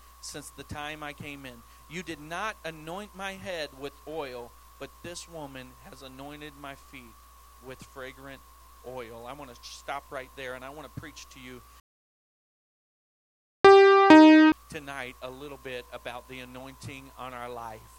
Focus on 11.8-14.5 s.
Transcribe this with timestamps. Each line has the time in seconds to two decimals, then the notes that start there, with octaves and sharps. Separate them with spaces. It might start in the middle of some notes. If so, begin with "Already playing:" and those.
13.64 G4
14.10 D#4